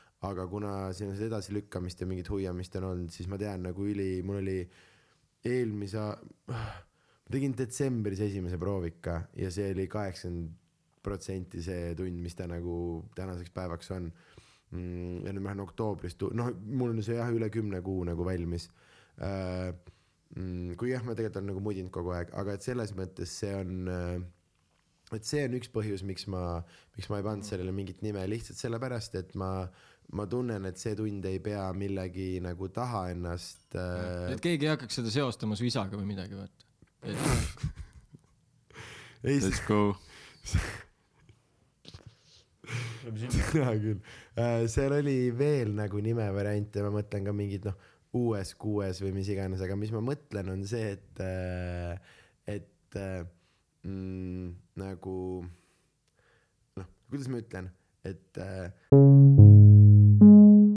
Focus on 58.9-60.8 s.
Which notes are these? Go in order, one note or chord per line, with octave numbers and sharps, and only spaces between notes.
C#3
G#2
G#3